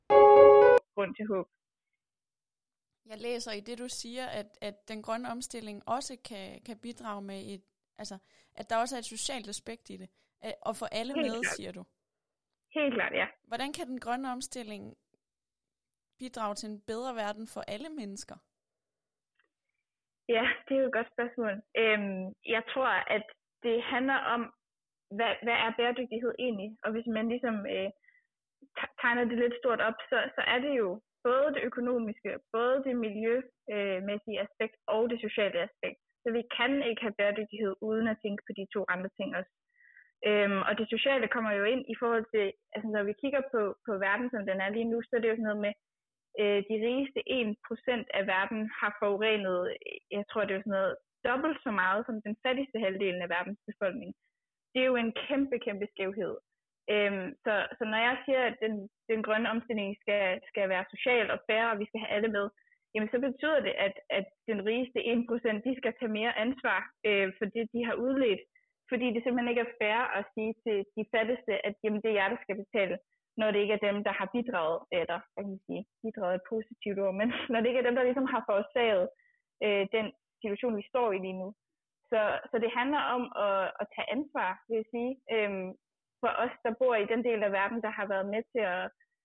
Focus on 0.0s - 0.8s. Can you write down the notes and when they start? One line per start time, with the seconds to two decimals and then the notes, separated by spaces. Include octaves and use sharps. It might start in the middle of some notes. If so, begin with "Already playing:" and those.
0.10 G#4 C#5
0.36 G#4 C#5
0.62 B4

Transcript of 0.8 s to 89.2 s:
grund til håb. Jeg læser i det, du siger, at, at den grønne omstilling også kan, kan bidrage med et, altså, at der også er et socialt aspekt i det, og for alle Helt med, klart. siger du. Helt klart, ja. Hvordan kan den grønne omstilling bidrage til en bedre verden for alle mennesker? Ja, det er jo et godt spørgsmål. Øhm, jeg tror, at det handler om, hvad, hvad er bæredygtighed egentlig? Og hvis man ligesom øh, tegner det lidt stort op, så, så er det jo både det økonomiske, både det miljømæssige aspekt og det sociale aspekt. Så vi kan ikke have bæredygtighed uden at tænke på de to andre ting også. Øhm, og det sociale kommer jo ind i forhold til, altså når vi kigger på, på verden, som den er lige nu, så er det jo sådan noget med, øh, de rigeste 1% af verden har forurenet, øh, jeg tror det er sådan noget, dobbelt så meget som den fattigste halvdelen af verdens befolkning. Det er jo en kæmpe, kæmpe skævhed. Øhm, så, så når jeg siger, at den, den grønne omstilling skal, skal være social og fair, og vi skal have alle med, jamen så betyder det, at, at den rigeste 1% de skal tage mere ansvar øh, for det, de har udledt. Fordi det simpelthen ikke er fair at sige til de fattigste, at jamen, det er jer, der skal betale når det ikke er dem, der har bidraget, eller hvad kan man sige, bidraget et positivt ord, men når det ikke er dem, der ligesom har forårsaget øh, den situation, vi står i lige nu. Så, så det handler om at, at tage ansvar, vil jeg sige, øhm, for os, der bor i den del af verden, der har været med til at,